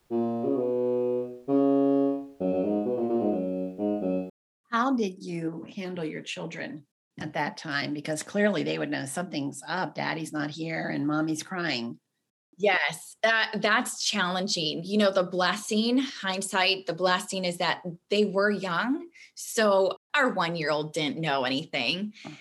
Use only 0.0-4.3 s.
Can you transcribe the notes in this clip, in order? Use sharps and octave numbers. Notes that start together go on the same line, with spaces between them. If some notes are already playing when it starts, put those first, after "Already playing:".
A#2
C#3
B2
C#3
F#2
F#2
G#2
B2
A#2
A#2
G#2
F#2
G#2
F#2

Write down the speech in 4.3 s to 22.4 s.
How did you handle your children at that time? Because clearly they would know something's up, daddy's not here, and mommy's crying. Yes, that that's challenging. You know, the blessing, hindsight, the blessing is that they were young. So our 1-year-old didn't know anything.